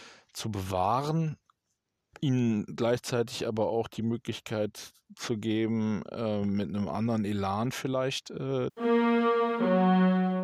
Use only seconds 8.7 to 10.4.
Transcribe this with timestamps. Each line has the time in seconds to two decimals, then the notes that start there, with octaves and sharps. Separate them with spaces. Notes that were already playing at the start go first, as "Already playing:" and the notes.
8.81 A#3
9.65 F#3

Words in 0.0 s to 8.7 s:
zu bewahren ihnen gleichzeitig aber auch die Möglichkeit zu geben, äh, mit einem anderen Elan vielleicht äh,